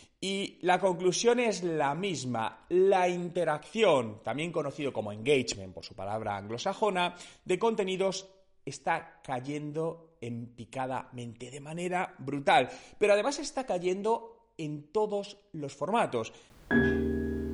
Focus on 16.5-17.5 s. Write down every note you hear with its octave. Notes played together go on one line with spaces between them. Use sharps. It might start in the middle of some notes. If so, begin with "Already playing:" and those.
D#2 C#3 G#6